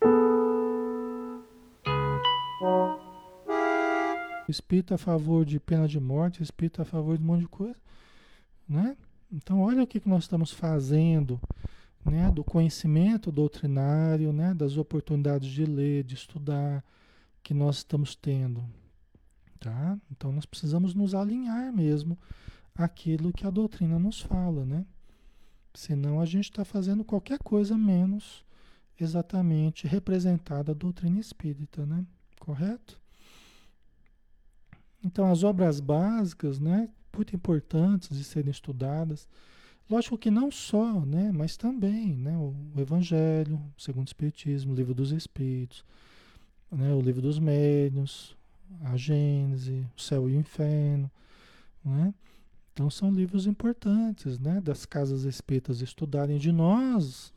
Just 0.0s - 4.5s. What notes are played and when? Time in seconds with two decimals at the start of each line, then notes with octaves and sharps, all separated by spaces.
0.02 B3 G#4 A4
1.86 C#2 G#4 B4
2.25 B5
2.62 F#3 D#4
3.48 E4 G4 G#4 F5